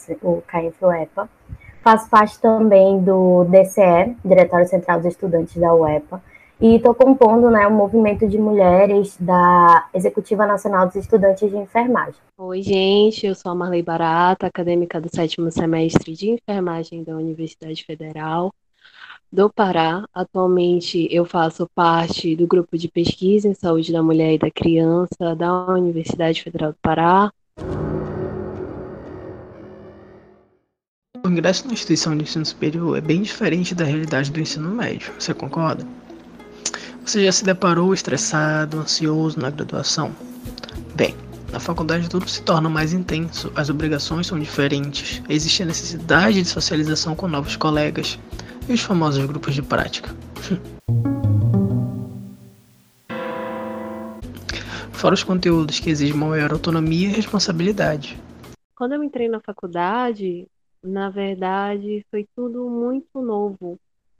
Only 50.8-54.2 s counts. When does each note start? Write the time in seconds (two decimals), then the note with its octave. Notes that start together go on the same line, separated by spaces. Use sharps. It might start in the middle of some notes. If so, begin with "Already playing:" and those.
50.88 A#2
51.05 C#4
51.24 G#2
51.41 A#2
51.54 G3
51.70 B2
53.10 A3 E4 F4 B4 C5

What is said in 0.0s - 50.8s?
o CAINF UEPA. Faço parte também do DCE, Diretório Central dos Estudantes da UEPA, e estou compondo né, o movimento de mulheres da Executiva Nacional dos Estudantes de Enfermagem. Oi, gente, eu sou a Marley Barata, acadêmica do sétimo semestre de enfermagem da Universidade Federal do Pará. Atualmente eu faço parte do grupo de pesquisa em saúde da mulher e da criança da Universidade Federal do Pará. O ingresso na instituição de ensino superior é bem diferente da realidade do ensino médio, você concorda? Você já se deparou estressado, ansioso na graduação? Bem, na faculdade tudo se torna mais intenso, as obrigações são diferentes, existe a necessidade de socialização com novos colegas e os famosos grupos de prática.